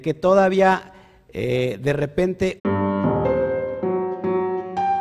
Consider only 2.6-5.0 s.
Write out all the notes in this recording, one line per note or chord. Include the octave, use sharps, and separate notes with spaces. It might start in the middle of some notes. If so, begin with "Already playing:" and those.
G2
D#1
C5
F#3
F#3
G5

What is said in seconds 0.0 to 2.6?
que todavía eh, de repente